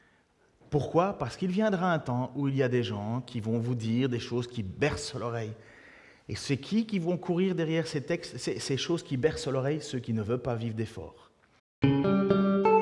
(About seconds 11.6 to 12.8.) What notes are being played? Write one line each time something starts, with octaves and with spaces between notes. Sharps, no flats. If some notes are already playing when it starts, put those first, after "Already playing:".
C#3
G3
G3
A4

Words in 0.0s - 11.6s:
Pourquoi? Parce qu'il viendra un temps où il y a des gens qui vont vous dire des choses qui bercent l'oreille. Et c'est qui qui vont courir derrière ces textes, ces, choses qui bercent l'oreille? Ceux qui ne veulent pas vivre d'efforts.